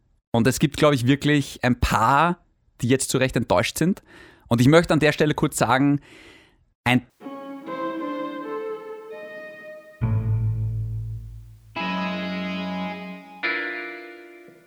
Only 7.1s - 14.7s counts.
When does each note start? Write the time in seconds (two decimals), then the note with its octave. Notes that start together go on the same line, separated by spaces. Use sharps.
7.20 C#4
7.66 E4 C5
8.00 D4 C5
8.44 A4
9.12 D#5
10.01 G#1 A2
11.76 F#2 E4 G#4 D#5
13.43 D4 E4 F4 A#4 B4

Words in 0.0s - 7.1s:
Und es gibt, glaube ich, wirklich ein paar, die jetzt zu Recht enttäuscht sind. Und ich möchte an der Stelle kurz sagen, ein